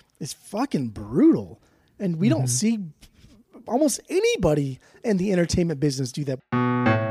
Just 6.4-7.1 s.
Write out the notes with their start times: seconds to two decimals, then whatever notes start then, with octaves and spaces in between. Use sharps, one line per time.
6.52 B2
6.86 A2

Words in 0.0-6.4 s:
is fucking brutal. And we don't mm-hmm. see almost anybody in the entertainment business do that.